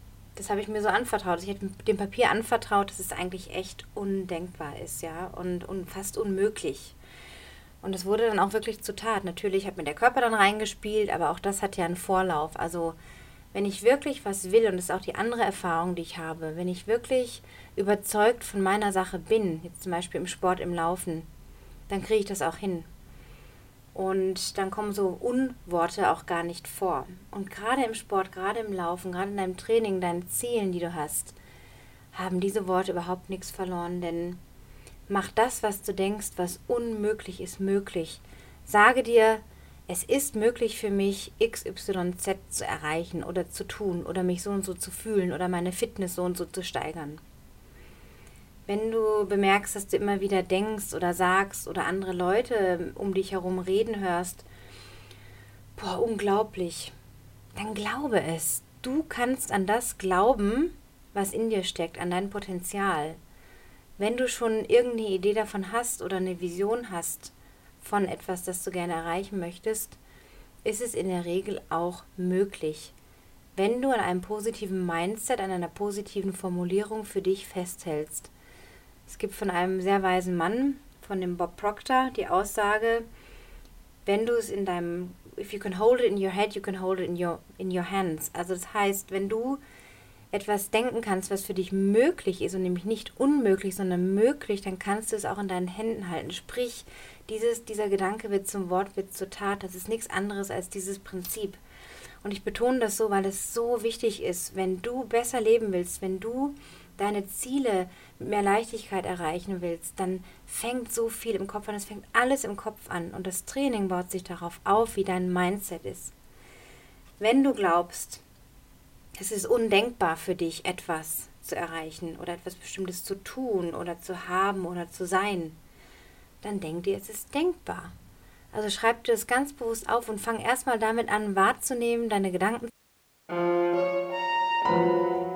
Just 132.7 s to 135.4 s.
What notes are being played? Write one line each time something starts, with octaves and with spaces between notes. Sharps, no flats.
F3
C#5
A#5
F3 F#3 B4 B5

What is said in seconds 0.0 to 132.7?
das habe ich mir so anvertraut. Ich hätte dem Papier anvertraut, dass es eigentlich echt undenkbar ist, ja, und, und fast unmöglich. Und es wurde dann auch wirklich zur Tat. Natürlich hat mir der Körper dann reingespielt, aber auch das hat ja einen Vorlauf. Also wenn ich wirklich was will, und das ist auch die andere Erfahrung, die ich habe, wenn ich wirklich überzeugt von meiner Sache bin, jetzt zum Beispiel im Sport, im Laufen, dann kriege ich das auch hin. Und dann kommen so Unworte auch gar nicht vor. Und gerade im Sport, gerade im Laufen, gerade in deinem Training, deinen Zielen, die du hast, haben diese Worte überhaupt nichts verloren. Denn mach das, was du denkst, was unmöglich ist, möglich. Sage dir, es ist möglich für mich, XYZ zu erreichen oder zu tun oder mich so und so zu fühlen oder meine Fitness so und so zu steigern. Wenn du bemerkst, dass du immer wieder denkst oder sagst oder andere Leute um dich herum reden hörst, boah, unglaublich, dann glaube es. Du kannst an das glauben, was in dir steckt, an dein Potenzial. Wenn du schon irgendeine Idee davon hast oder eine Vision hast von etwas, das du gerne erreichen möchtest, ist es in der Regel auch möglich, wenn du an einem positiven Mindset, an einer positiven Formulierung für dich festhältst. Es gibt von einem sehr weisen Mann, von dem Bob Proctor, die Aussage, wenn du es in deinem, if you can hold it in your head, you can hold it in your, in your hands. Also das heißt, wenn du etwas denken kannst, was für dich möglich ist und nämlich nicht unmöglich, sondern möglich, dann kannst du es auch in deinen Händen halten. Sprich, dieses, dieser Gedanke wird zum Wort, wird zur Tat. Das ist nichts anderes als dieses Prinzip. Und ich betone das so, weil es so wichtig ist, wenn du besser leben willst, wenn du deine Ziele mit mehr Leichtigkeit erreichen willst, dann fängt so viel im Kopf an. Es fängt alles im Kopf an. Und das Training baut sich darauf auf, wie dein Mindset ist. Wenn du glaubst, es ist undenkbar für dich, etwas zu erreichen oder etwas Bestimmtes zu tun oder zu haben oder zu sein, dann denk dir, es ist denkbar. Also schreib dir das ganz bewusst auf und fang erstmal damit an, wahrzunehmen, deine Gedanken